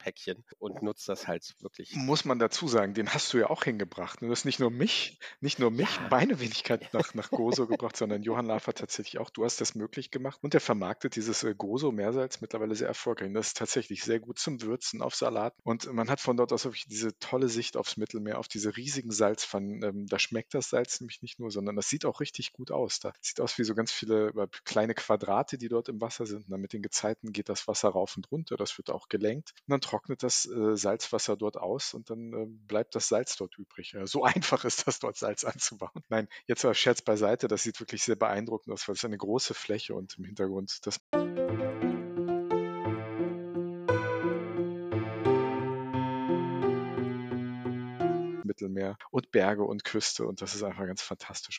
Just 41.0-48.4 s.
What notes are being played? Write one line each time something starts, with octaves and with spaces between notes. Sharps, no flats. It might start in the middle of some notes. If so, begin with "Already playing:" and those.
F3 D4
C4
A2
C4
F3 B3
F3
F4
F3 A4
A2
F3
F3
A2 B4
F3
F3
A2
C3 G4
C3
C3
F3
B2 G4
B2
B2
B2
E3 F4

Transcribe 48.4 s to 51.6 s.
Mittelmeer und Berge und Küste. Und das ist einfach ganz fantastisch.